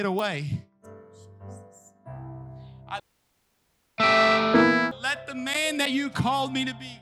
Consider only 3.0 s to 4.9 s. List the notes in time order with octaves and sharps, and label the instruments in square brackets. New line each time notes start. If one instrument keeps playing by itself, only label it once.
[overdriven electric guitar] A3 G4 [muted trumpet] E5
[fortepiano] E3 A#3 B3 [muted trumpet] E4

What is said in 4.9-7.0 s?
let the man that you called me to be